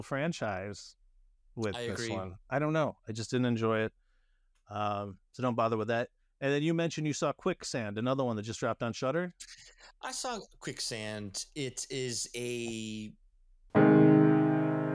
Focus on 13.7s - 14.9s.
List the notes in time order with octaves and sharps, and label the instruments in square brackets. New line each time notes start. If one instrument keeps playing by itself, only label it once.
[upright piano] C3 D#3 G#3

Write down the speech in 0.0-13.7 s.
franchise with I this agree. one. I don't know. I just didn't enjoy it. Um, so don't bother with that. And then you mentioned you saw Quicksand, another one that just dropped on Shudder. I saw Quicksand. It is a